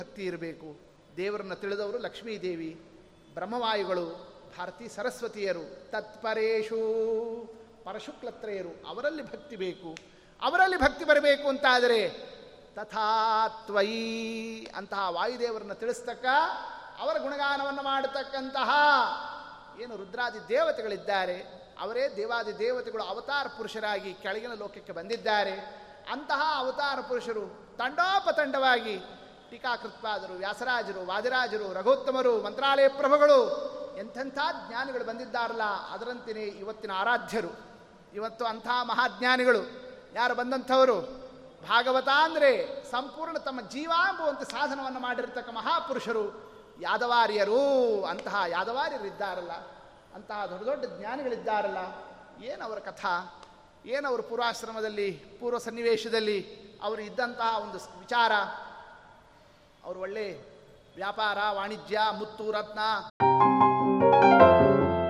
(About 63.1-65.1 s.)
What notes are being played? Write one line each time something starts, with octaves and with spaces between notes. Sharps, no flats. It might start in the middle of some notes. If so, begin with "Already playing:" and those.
C3 G5 A#5
G3 C4 G#5 C6
C3 G#5 C6
G3 C4
C3 A#4 C#5
G#5
G3 C4 G5
F5
F2 C5 E5
C#3 G3
F2